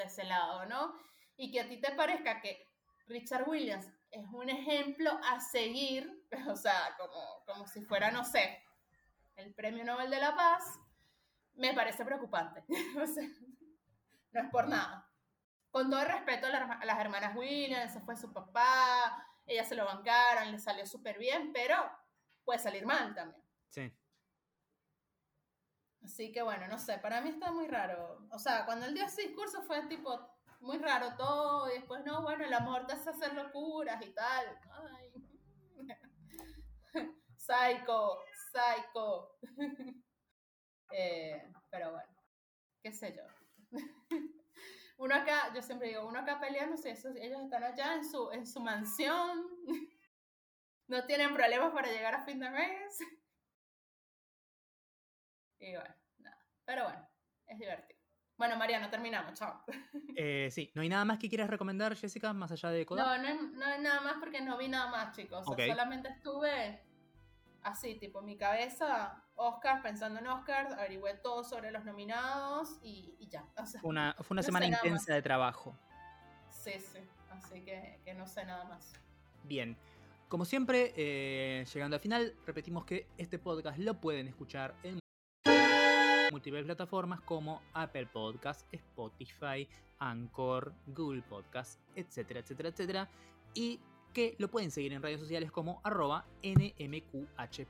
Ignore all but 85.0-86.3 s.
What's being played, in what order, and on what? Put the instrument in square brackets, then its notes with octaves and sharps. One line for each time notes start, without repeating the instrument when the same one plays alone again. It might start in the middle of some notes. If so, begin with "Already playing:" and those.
[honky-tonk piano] D4 A#4 [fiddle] B4 [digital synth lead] G#5